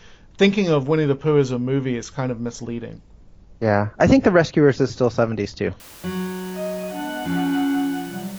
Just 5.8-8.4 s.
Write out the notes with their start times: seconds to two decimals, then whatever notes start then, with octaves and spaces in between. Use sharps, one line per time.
6.04 F#3
6.55 D#5
6.92 G#3 B3 D4 F#5
7.25 F3 C#4
8.05 C3 F#3 G3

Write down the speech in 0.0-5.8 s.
thinking of Winnie the Pooh as a movie is kind of misleading. Yeah, I think the Rescuers is still 70s too.